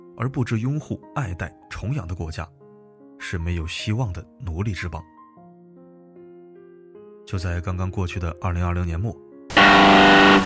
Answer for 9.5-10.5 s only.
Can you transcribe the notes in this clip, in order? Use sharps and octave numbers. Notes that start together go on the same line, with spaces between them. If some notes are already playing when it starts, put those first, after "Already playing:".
G2 F#4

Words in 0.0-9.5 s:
而不知拥护、爱戴、崇仰的国家，是没有希望的奴隶之邦。”就在刚刚过去的二零二零年末，